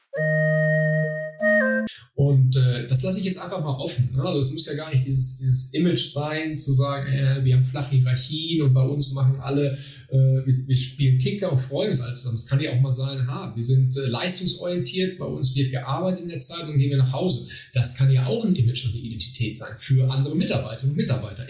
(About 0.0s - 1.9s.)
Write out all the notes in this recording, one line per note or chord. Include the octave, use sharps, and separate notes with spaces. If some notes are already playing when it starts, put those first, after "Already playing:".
C#5
D#3 D#5
A3 D#5
C5